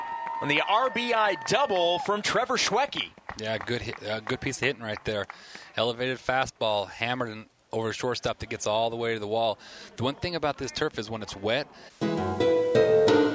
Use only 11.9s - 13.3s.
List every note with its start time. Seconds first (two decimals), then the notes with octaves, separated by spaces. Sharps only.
12.01 E3 G#3 E4
12.17 F#2
12.40 E4 B4
12.75 D#2 A4 C5 D#5
13.07 B3 D4 D#4 A#4 C5